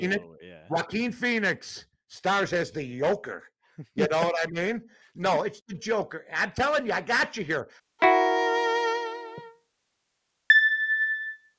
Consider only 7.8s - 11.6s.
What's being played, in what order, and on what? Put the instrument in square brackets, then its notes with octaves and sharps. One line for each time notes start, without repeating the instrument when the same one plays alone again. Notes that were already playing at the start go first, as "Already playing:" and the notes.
[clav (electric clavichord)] E4 F#4 [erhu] A#4
[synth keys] A6